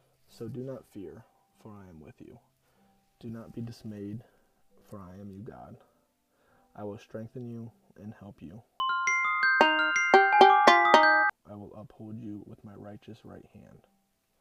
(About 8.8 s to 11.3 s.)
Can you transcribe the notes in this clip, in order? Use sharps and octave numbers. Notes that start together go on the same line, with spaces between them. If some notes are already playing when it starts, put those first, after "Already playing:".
Already playing: C6
F6
C7
D#6
G6
D#4 F7
F6
C7
G4 G6
G#5
G4
D6
F4 B6
D#6
D#4
G6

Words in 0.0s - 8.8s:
So do not fear, for I am with you. Do not be dismayed, for I am you, God. I will strengthen you and help you.